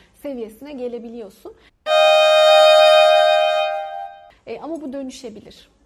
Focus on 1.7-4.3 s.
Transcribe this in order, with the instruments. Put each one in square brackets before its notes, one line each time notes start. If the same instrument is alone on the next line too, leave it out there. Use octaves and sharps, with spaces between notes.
[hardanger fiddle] D#5 [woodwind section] F5 G5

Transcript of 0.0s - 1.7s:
seviyesine gelebiliyorsun.